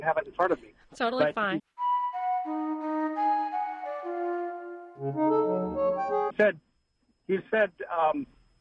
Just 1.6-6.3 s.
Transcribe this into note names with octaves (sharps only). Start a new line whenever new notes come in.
B5
F#5
D#4
D#4
G#5
F#5
D5
F4
C#3
D#4
A4
F#3
D#2
C#5
G5
G#4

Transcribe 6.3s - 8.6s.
He said, he said um,